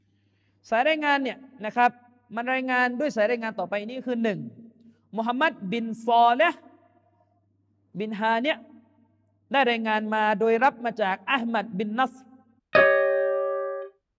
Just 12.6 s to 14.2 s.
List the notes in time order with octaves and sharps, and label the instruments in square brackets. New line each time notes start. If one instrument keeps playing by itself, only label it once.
[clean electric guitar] G4 C#5 D#5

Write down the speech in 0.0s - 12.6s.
สายรายงานเนี่ยนะครับมันรายงานด้วยสายรายงานต่อไปนี้คือหนึ่งมุฮัมมัดบินซอเลบินฮาเนี่ยได้รายงานมาโดยรับมาจากอัลมัดบินนัส